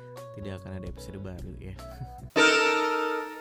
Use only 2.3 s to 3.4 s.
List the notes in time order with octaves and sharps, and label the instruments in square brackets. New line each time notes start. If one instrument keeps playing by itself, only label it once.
[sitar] D#4 A4 A#4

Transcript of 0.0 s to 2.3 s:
tidak akan ada episode baru ya.